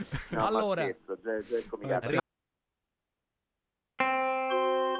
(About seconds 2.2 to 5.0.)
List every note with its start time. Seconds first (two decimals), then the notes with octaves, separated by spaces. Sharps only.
4.00 C4
4.50 F#4 C5 C6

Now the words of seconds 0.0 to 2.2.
No, allora, scherzo, Gel- Gelco mi Eh, certo.